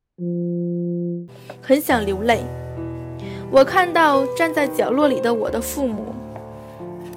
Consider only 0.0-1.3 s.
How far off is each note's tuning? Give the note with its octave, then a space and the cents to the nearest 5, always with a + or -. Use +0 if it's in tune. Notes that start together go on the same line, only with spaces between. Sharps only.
F3 -15